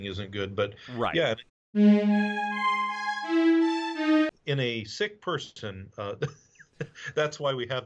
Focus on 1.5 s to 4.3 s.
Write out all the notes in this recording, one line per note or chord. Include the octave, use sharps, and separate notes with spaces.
G#3
G#5
C6
G#5
E4
A5
D#4